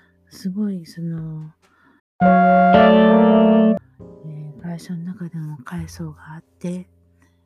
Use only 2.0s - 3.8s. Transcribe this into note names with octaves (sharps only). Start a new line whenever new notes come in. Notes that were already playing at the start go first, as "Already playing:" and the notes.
F#3 C#5 F5
A3 D5 E5
A#3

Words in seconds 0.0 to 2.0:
すごいその、